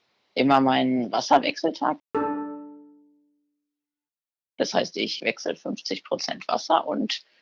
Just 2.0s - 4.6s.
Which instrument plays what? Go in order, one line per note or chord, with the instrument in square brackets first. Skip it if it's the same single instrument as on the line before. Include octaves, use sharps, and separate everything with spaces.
[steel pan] D4 A4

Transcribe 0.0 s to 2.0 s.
immer meinen Wasserwechseltag.